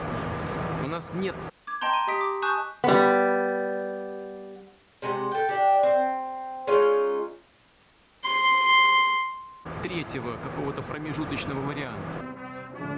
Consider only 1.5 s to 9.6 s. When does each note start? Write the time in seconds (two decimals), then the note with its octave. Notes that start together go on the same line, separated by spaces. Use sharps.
1.67 D6 G#6
1.81 D#5 G5 A5 A#5 C6 G6
1.93 D#7
2.07 G4 D#5 D#6 B6 D7
2.21 D6
2.42 G#5 A5 C#6 D#6 F#6 G6
2.84 G3 B3
5.02 C3 G#3 A4 F#5
5.32 A4 G5
5.49 D4 G4
5.83 C4
6.67 G#3 C#4 D#4 F4
8.24 C6